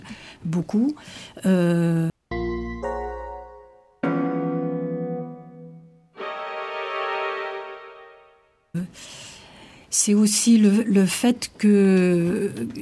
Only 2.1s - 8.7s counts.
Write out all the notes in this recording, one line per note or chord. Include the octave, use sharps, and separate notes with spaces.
A#1 A#3 F4 C6 B6
G#4 C5 C#5 F#5 A#5
E3 F3 G#3 B3 C#4
G4 A4 A#4 C#5 D#5 E5